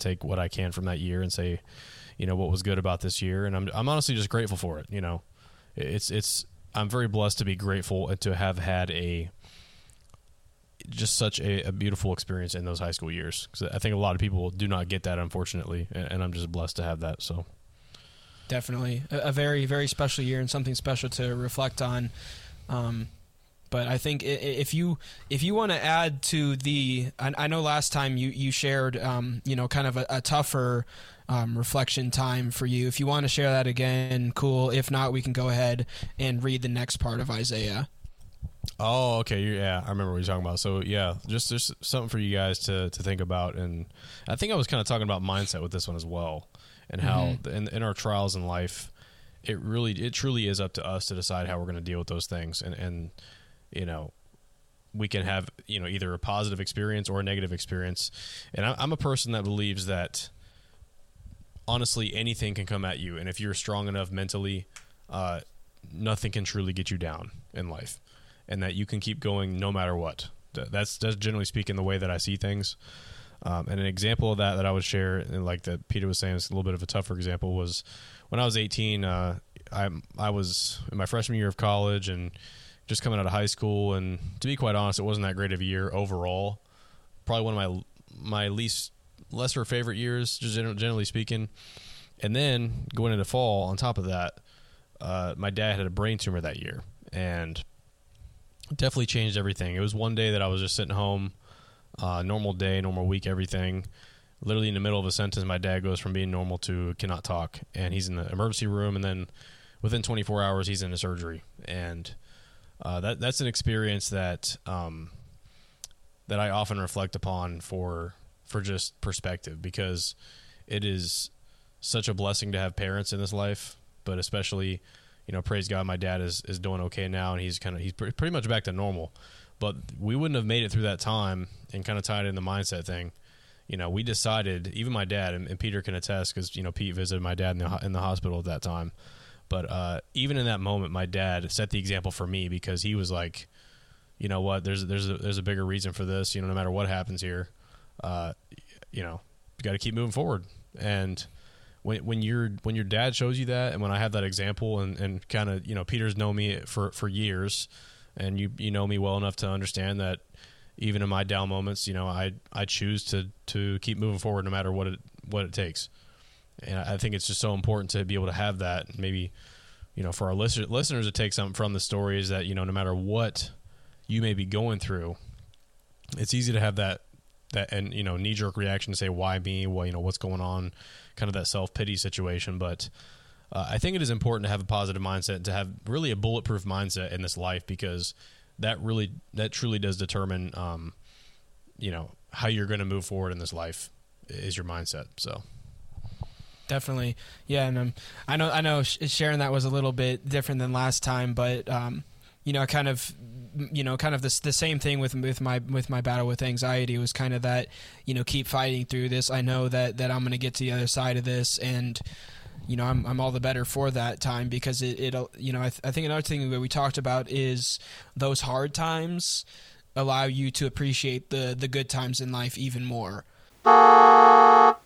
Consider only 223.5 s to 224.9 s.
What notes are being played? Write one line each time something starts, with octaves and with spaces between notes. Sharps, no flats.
A#3 F#4 G#4 A4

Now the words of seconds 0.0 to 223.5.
take what I can from that year and say, you know, what was good about this year, and I'm I'm honestly just grateful for it. You know, it's it's I'm very blessed to be grateful and to have had a just such a, a, beautiful experience in those high school years. Because I think a lot of people do not get that, unfortunately, and, and I'm just blessed to have that. So, definitely a, a, very very special year and something special to reflect on. Um, but I think if you if you want to add to the, I, I, know last time you you shared, um, you know, kind of a, a tougher um, reflection time for you. If you want to share that again, cool. If not, we can go ahead and read the next part of Isaiah. Oh, okay. Yeah, I remember what you're talking about. So, yeah, just there's something for you guys to, to think about. And I think I was kind of talking about mindset with this one as well, and how mm-hmm. in, in our trials in life, it really, it truly is up to us to decide how we're going to deal with those things. And and you know, we can have you know either a positive experience or a negative experience. And I, I'm a person that believes that honestly anything can come at you, and if you're strong enough mentally, uh, nothing can truly get you down in life and that you can keep going no matter what. That's that's generally speaking the way that I see things. Um, and an example of that that I would share, and like that Peter was saying, it's a little bit of a tougher example. Was when I was 18, uh, I I was in my freshman year of college and just coming out of high school. And to be quite honest, it wasn't that great of a year overall. Probably one of my my least lesser favorite years, just generally speaking. And then going into fall, on top of that, uh, my dad had a brain tumor that year, and definitely changed everything. It was one day that I was just sitting home, uh, normal day, normal week, everything. Literally in the middle of a sentence, my dad goes from being normal to cannot talk, and he's in the emergency room, and then within 24 hours, he's in a surgery, and uh, that that's an experience that um, that I often reflect upon for for just perspective because it is such a blessing to have parents in this life, but especially you know, praise God, my dad is, is doing okay now, and he's kind of he's pretty much back to normal. But we wouldn't have made it through that time, and kind of tied in the mindset thing. You know, we decided, even my dad and, and Peter can attest, because you know Pete visited my dad in the in the hospital at that time. But uh, even in that moment, my dad set the example for me because he was like, you know what, there's there's a, there's a bigger reason for this. You know, no matter what happens here, uh, you know, you got to keep moving forward. And when when your when your dad shows you that, and when I have that example, and, and kind of you know Peter's known me for for years, and you you know me well enough to understand that even in my down moments, you know, I I choose to to keep moving forward no matter what it what it takes. And I think it's just so important to be able to have that. Maybe, you know, for our listeners, listeners to take something from the story is that you know, no matter what you may be going through, it's easy to have that that and you know knee jerk reaction to say why me, well, you know, what's going on, kind of that self pity situation. But uh, I think it is important to have a positive mindset, and to have really a bulletproof mindset in this life because that really that truly does determine um, you know how you're going to move forward in this life is your mindset so definitely yeah and um, i know i know sharing that was a little bit different than last time but um, you know kind of you know kind of the, the same thing with with my with my battle with anxiety was kind of that you know keep fighting through this i know that that i'm going to get to the other side of this and you know, I'm, I'm all the better for that time because it, it'll, you know, I, th- I think another thing that we talked about is those hard times allow you to appreciate the, the good times in life even more.